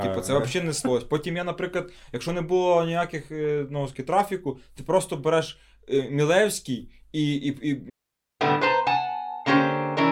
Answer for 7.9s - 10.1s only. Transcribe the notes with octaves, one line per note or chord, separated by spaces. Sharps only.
A2 D3 G3 A3 B3
B4 C5 A5 A#5
F#5 G#5 A5
D3 A#3 C#4 G4 C5
E3 C#4 D4 A#4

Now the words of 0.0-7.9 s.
Типу, це взагалі неслось. Потім я, наприклад, якщо не було ніяких е, ну, трафіку, ти просто береш Мілевський і, і, і